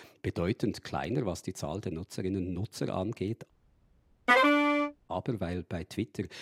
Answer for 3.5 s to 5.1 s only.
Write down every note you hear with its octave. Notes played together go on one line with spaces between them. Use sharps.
B3
C5
D4